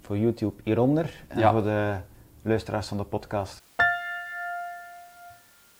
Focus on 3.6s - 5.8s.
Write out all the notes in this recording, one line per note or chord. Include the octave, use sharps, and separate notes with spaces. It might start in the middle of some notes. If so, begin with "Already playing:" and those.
F5 F6 A6